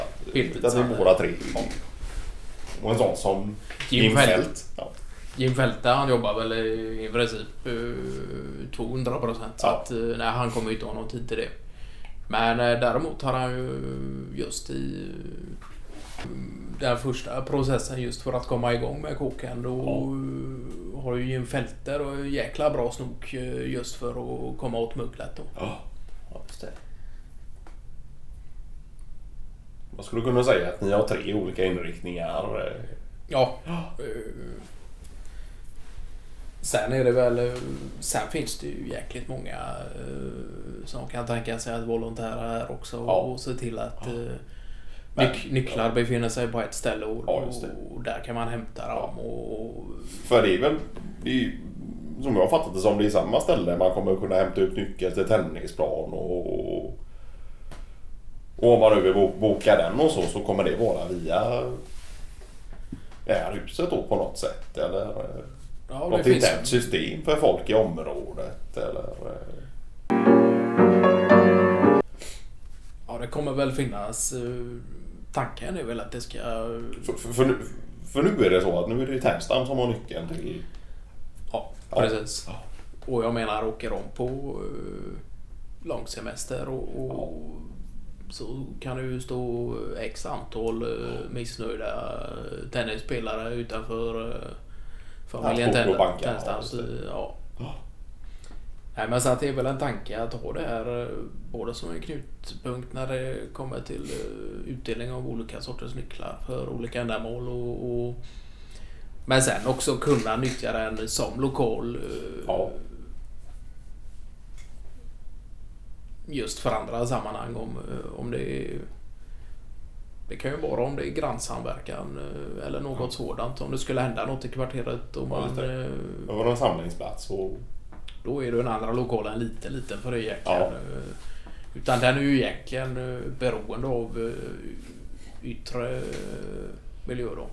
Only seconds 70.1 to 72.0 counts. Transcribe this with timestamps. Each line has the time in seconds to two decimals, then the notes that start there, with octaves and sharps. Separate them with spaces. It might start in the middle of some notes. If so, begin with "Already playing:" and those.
Already playing: A#2 G3 A#3 C#4 G5
70.26 A#2 G3 A#3 C#4
70.78 G2 F#3 A#3
71.03 C#5
71.29 G2 F#3 A#3 D5
71.82 C#3 G3 A#3 D4